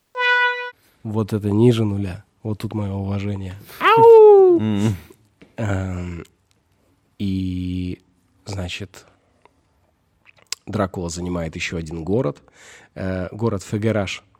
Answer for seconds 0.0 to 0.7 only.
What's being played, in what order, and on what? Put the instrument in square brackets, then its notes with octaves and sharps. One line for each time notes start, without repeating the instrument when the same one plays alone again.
[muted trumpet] B4